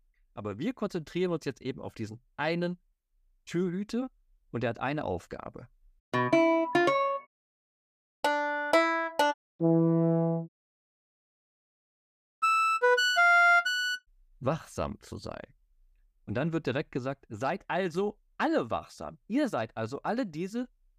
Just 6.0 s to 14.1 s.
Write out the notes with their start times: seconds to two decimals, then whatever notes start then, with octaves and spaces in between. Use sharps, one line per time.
6.14 B2
6.33 E4
6.75 F4
6.87 C#5
8.24 D4
8.73 E4
9.19 D4
9.61 E3
12.43 E6
12.83 B4
12.98 F#6
13.17 F5
13.66 F#6